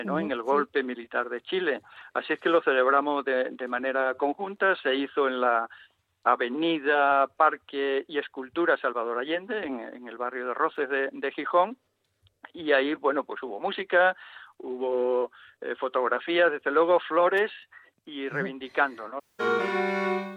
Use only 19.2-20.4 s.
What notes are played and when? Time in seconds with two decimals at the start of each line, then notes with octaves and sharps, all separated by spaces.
19.40 A#2 G#3 F#4 A#4
19.60 G3 F#4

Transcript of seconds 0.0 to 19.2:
¿no? En el golpe militar de Chile. Así es que lo celebramos de, de manera conjunta. Se hizo en la Avenida, Parque y Escultura Salvador Allende, en, el barrio de Roces de, de Gijón. Y ahí, bueno, pues hubo música, hubo eh, fotografías, desde luego flores y reivindicando ¿no?